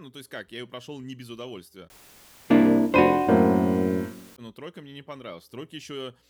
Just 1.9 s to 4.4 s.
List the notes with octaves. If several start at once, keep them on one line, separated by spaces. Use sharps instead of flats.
C2 A#3 D4 E4
F1 D4 F#4 C5 B5 D#7
F#2 A2 A#3 C4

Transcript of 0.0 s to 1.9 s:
Ну, то есть как, я ее прошел не без удовольствия.